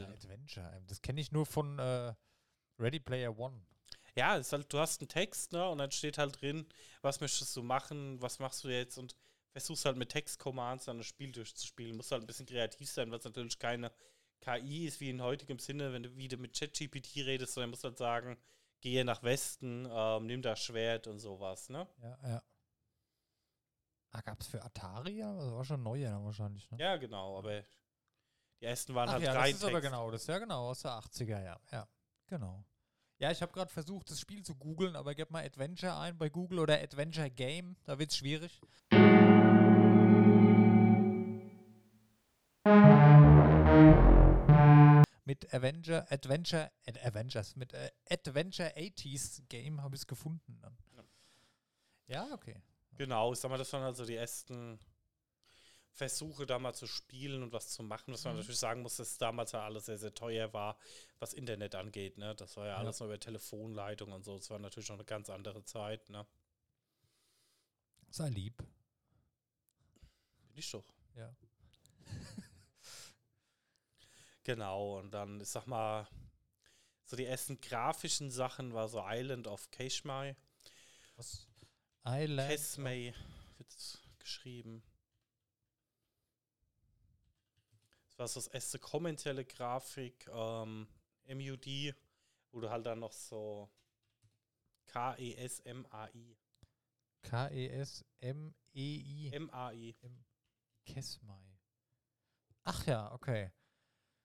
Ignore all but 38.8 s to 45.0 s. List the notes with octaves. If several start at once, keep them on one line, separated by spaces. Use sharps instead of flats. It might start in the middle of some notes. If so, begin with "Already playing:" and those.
A2 F#3 G#3
G#3
D3
D2
D#2
D#3
F1
D3